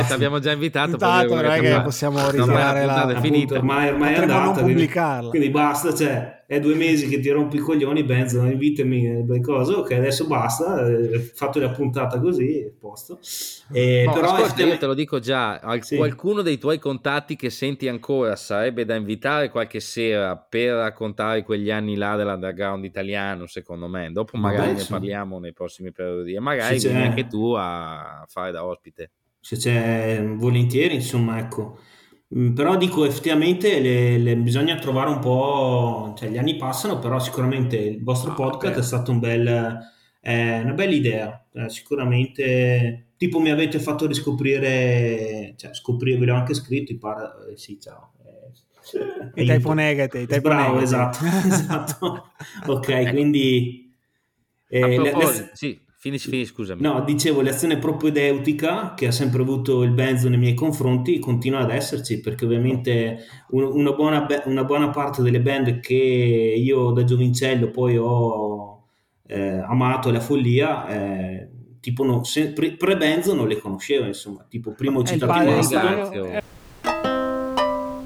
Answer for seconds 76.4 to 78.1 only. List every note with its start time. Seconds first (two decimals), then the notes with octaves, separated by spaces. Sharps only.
76.84 E4 D#5 A5
77.04 C4
77.57 D5 B5